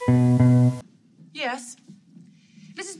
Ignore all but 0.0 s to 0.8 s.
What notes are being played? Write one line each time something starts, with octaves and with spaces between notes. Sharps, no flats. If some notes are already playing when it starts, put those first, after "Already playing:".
Already playing: B4
B2
B2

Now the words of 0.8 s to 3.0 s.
Yes. Mrs.